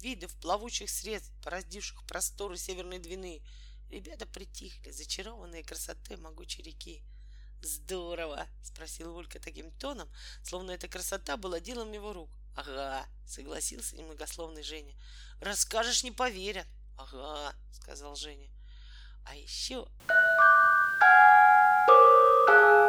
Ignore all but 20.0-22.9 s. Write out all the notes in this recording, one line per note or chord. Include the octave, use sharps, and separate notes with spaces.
E5 F#6
D6 F#6 G6
F#5 G#5 F6 G#6
A#4 C5 C#5 D6 D#6
G#4 F5 G#5 A5 E6 F#6